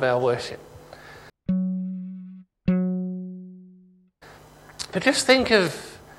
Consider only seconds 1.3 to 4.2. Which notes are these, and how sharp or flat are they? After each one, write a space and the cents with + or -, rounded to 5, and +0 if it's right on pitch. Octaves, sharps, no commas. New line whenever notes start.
F#3 +5
F#3 -15